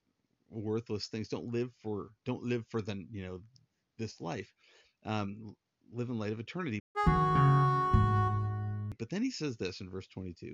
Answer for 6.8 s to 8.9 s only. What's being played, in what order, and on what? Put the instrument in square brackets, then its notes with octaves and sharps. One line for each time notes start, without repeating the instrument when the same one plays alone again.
[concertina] G#4
[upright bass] D#3 [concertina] F#4
[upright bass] C#3
G#2